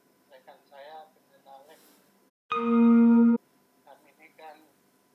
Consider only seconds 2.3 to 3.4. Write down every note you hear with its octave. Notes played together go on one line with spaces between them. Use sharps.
A#3 A#4 D#6